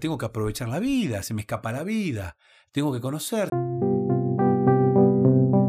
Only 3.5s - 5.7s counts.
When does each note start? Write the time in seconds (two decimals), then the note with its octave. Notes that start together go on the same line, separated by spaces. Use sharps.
3.52 C3 F4
3.82 G3 B3 G4
4.10 C3 F4
4.38 G3 B3 G4
4.67 C3 G4
4.96 G3 B3
5.24 C3
5.53 G3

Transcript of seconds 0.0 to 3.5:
tengo que aprovechar la vida, se me escapa la vida, tengo que conocer,